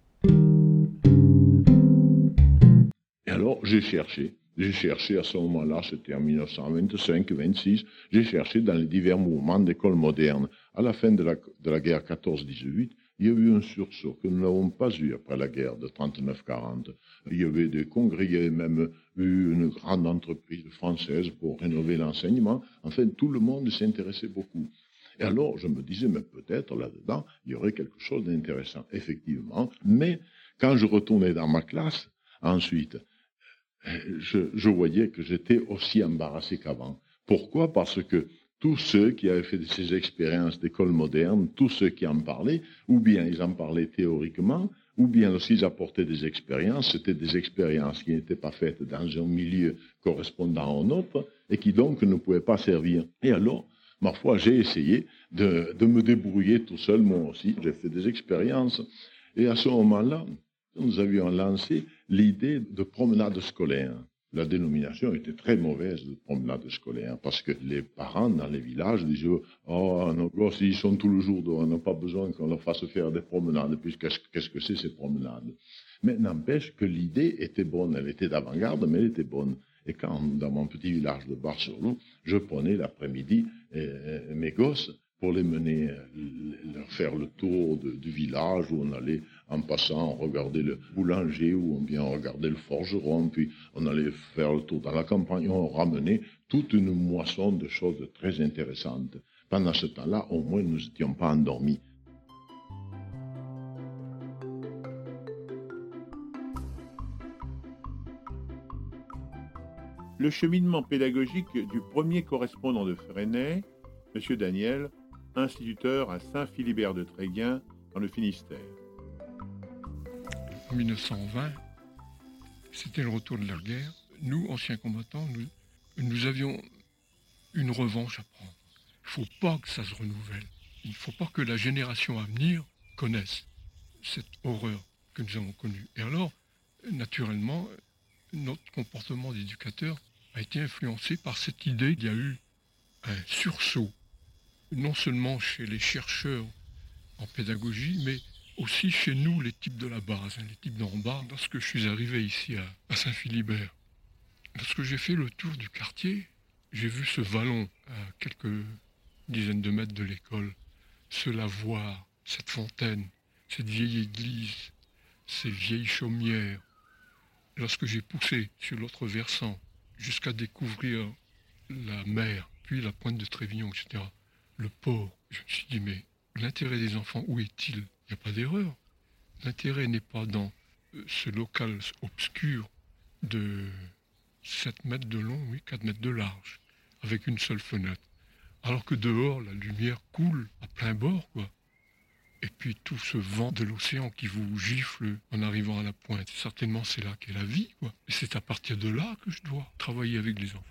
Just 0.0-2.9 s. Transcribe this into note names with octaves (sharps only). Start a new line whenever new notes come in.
D#3 G3
G2 C#3
D#3 G3 B3 C4
C#2
B2 D3 F3 G#3